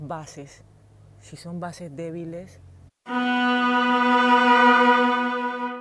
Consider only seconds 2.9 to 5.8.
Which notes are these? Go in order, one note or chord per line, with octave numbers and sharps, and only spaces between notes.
B3 B4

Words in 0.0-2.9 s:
bases, si son bases débiles,